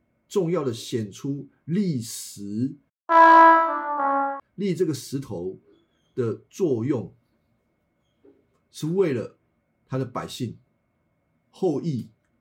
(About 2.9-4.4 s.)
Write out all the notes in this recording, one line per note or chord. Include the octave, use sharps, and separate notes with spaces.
E4
D4
C#4